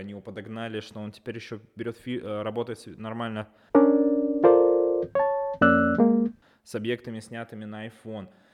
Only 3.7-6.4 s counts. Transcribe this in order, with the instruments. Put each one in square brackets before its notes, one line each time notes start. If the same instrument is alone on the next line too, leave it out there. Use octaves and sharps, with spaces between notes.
[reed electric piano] C#4 D4 A#4 D5
F4 A4 A#4 C5 D5
C#5 A5
F2 A#3 C#4 D5 E6 F#6
G#3 A#3